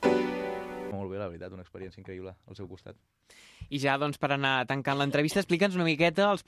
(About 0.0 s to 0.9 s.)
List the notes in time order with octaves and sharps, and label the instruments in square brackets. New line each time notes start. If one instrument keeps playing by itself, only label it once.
[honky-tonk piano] F#3 B3 D4 G4 B4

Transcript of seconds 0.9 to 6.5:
molt bé, la veritat, una experiència increïble al seu costat. I ja, doncs, per anar tancant l'entrevista, explica'ns una miqueta els